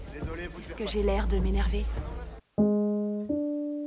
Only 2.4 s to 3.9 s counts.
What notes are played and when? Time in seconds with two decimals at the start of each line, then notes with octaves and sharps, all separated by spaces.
2.58 G#3
3.29 D4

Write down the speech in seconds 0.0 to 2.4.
Est-ce que j'ai l'air de m'énerver